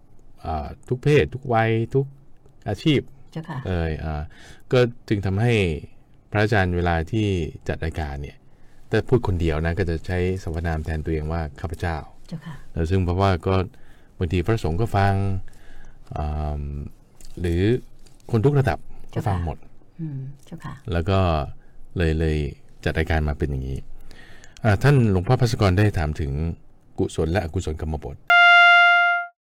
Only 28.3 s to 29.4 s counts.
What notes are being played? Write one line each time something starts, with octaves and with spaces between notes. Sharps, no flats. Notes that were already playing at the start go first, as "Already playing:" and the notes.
Already playing: F5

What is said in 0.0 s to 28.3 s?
อ่าทุกเพศ ทุกวัยทุกอาชีพเจ้าค่ะเอยอ่าก็จึงทำให้พระอาจารย์เวลาที่จัดรายการเนี่ยแต่พูดคนเดียวนะก็จะใช้สรรพนามแทนตัวเองว่าข้าพเจ้าเจ้าค่ะแล้วซึ่งเพราะว่าก็บางทีพระสงฆ์ก็ฟังอ่าหรือคนทุกระดับก็ฟังหมดอืมเจ้าค่ะแล้วก็เลยเลยจัดรายการมาเป็นอย่างนี้อ่าท่านหลวงพ่อพัสกรได้ถามถึงกุศลและอกุศลกรรมบท